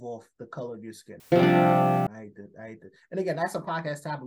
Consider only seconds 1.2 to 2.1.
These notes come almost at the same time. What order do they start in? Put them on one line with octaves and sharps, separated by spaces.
F3 C3 G3 D4